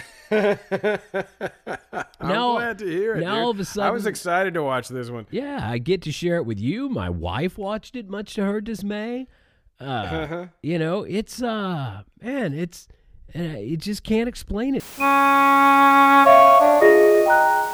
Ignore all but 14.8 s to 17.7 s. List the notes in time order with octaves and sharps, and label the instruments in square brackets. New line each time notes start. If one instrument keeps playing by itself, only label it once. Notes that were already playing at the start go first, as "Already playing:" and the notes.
[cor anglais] C#4 [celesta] D#7
[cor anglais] C#5 [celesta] E5 F5 C#6
[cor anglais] D4
[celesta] F4 G#4 A#6 [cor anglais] D#5
[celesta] G5 A#5 F#6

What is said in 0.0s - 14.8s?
I'm now- glad to hear it. now dude. all of a sudden, I was excited to watch this one. Yeah, I get to share it with you. My wife watched it, much to her dismay. Uh, you know, it's uh, man, it's uh, you just can't explain it.